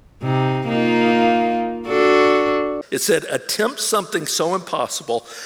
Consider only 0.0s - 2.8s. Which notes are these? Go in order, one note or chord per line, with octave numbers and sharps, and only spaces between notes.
C3 D#4
A#3 D#4 F4
D4 F#4 A4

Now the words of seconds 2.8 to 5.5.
It said, Attempt something so impossible